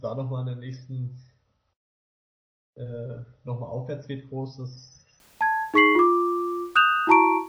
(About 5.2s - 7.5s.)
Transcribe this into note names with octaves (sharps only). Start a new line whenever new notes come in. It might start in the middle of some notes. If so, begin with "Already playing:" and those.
A5 G#6
D#4 G#4 C#6 B6 C7 F#7
F4 D6
D#6 F#6 G6 E7 F7
E4 F#4 A5 A#5 C#6 D7